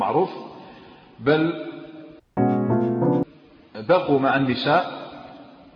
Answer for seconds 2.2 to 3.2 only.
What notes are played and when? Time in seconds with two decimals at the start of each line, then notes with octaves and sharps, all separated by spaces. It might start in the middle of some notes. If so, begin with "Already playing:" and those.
2.37 B2 G#3 C#4 F#4
2.68 B2 A3 F4
3.01 C#3 F3 B3 D4